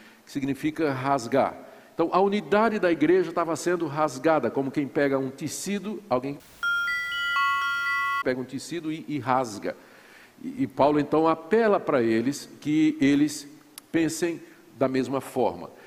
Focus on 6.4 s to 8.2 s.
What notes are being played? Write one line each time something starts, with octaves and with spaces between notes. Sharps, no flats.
F6
B6
F#7
C#6
F6
B6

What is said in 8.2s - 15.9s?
pega um tecido e, e rasga. E, e Paulo então apela para eles que eles pensem da mesma forma.